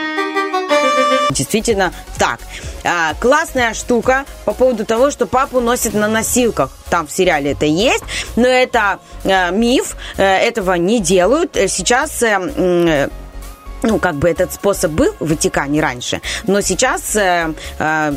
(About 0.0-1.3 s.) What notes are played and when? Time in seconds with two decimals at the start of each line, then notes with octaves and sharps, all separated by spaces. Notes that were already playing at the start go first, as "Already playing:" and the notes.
Already playing: D#4
0.18 G4
0.36 G4
0.53 F#4
0.70 D4 D5
0.83 C4
0.97 C4
1.11 C4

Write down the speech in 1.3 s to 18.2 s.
действительно так. А, классная штука по поводу того, что папу носят на носилках. Там в сериале это есть, но это э, миф, э, этого не делают. Э, Сейчас э, м, ну, как бы этот способ был в Ватикане раньше, но сейчас э, э,